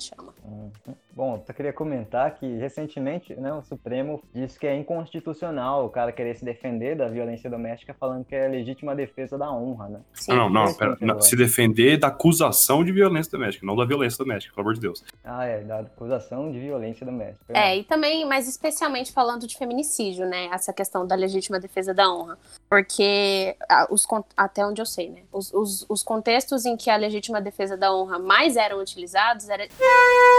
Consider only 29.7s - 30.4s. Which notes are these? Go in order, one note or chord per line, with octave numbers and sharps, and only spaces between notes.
C5
B4